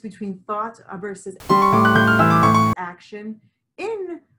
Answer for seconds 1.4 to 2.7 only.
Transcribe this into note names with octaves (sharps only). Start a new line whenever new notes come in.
G3 C6
C#6
A2 D6
F#6
A2 G6
F6
E3 E6
D6
A2 C#6
C#6